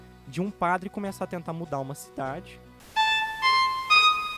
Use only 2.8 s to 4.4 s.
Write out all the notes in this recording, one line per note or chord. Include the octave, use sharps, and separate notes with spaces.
A5
C6
D#6